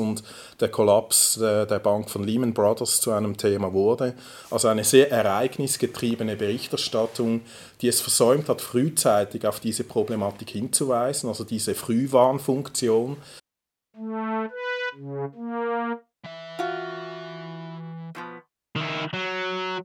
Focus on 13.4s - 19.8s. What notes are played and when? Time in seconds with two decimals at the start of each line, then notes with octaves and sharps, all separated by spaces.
13.96 A3
14.51 B4
14.94 C#3
15.35 A#3
16.24 E3 E5
16.59 F4 F#4
18.15 B2 F3 B3
18.76 D#3 E4
19.13 F#3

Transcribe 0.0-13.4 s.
und der Kollaps der, der Bank von Lehman Brothers zu einem Thema wurde. Also eine sehr ereignisgetriebene Berichterstattung, die es versäumt hat, frühzeitig auf diese Problematik hinzuweisen, also diese Frühwarnfunktion,